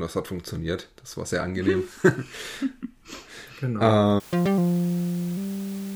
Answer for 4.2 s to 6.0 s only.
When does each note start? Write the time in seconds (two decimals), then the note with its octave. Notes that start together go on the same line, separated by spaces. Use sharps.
4.33 F3
4.46 G3
4.58 F3
5.37 G3